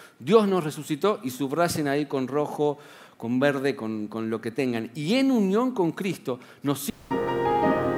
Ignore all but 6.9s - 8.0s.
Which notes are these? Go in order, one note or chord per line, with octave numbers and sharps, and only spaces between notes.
C3 F3 G#3 A#4 A#5
A#4 A#5
G#4 G#5
C3 F3 G#3 D#4 D#5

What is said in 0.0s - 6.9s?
Dios nos resucitó y subrayen ahí con rojo, con verde, con, con lo que tengan. Y en unión con Cristo nos